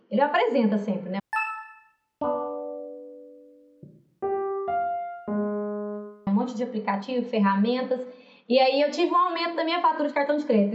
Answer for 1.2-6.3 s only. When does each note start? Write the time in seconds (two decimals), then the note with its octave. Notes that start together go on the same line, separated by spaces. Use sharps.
1.33 A5 E6
2.21 B3 D4
4.22 G4
4.68 F5
5.28 G#3